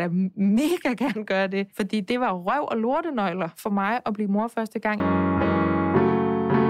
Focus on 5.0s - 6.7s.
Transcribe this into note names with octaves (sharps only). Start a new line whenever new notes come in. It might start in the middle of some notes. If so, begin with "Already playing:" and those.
Already playing: F#2 E3 G#3 C#4
F#2 E3 G#3 C#4
C#3 F#3 A3
C#3 F#3 A3